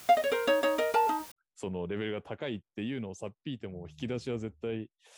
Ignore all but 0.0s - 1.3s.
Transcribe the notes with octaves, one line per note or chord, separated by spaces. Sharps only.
F5
D#5
C#5
A#4 C5
D#4 C#5
D#4 C#5
A#4 D#5
A#4 A5
D#4